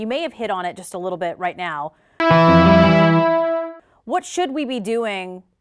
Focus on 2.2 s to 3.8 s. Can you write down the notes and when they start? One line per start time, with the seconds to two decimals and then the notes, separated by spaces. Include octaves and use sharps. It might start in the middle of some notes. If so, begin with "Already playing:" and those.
Already playing: E4
2.31 E3
2.48 F2
2.66 G3
2.83 E3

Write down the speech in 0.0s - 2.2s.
You may have hit on it just a little bit right now.